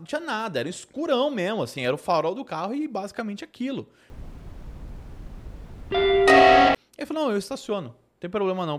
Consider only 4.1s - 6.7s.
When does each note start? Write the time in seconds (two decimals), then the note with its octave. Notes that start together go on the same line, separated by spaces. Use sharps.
5.92 G4 F5
6.27 C4 C#4 F#4 D#5 E5